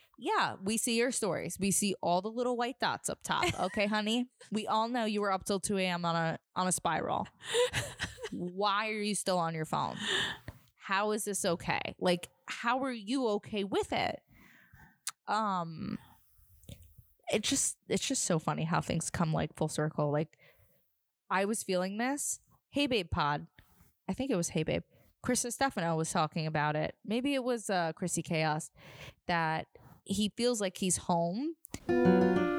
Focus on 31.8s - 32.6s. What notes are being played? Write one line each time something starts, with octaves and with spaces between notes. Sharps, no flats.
B3 F4
F#3
F4
D4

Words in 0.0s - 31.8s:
Yeah, we see your stories. We see all the little white dots up top. Okay, honey. We all know you were up till 2 a.m. on a on a spiral. Why are you still on your phone? How is this okay? Like, how are you okay with it? Um it just it's just so funny how things come like full circle. Like I was feeling this. Hey babe pod. I think it was Hey babe. Chris Stefano was talking about it. Maybe it was uh Chrissy Chaos that he feels like he's home.